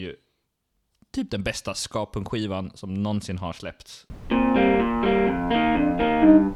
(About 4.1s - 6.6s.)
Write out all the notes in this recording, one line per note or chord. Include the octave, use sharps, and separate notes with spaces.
A#2 C4
G3 A#3
A#2
G3 A#3
F2
D#3 A#3
F2 D4
D#3 A#3
G2 D#4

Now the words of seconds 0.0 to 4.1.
ju typ den bästa ska-punkskivan som någonsin har släppts.